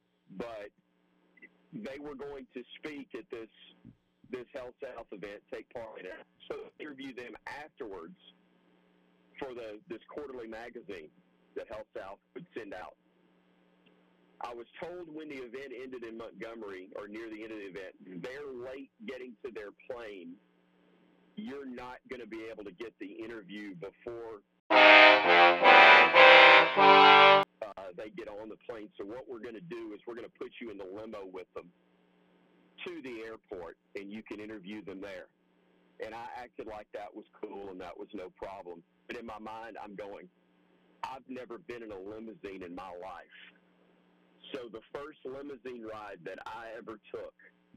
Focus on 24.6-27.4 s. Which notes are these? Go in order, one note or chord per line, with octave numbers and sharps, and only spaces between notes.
G#2 C3 D#4
F2
F#2 A2 E3 G3 B3 C4
C3 D#3 E3 G3 C5
D3 G3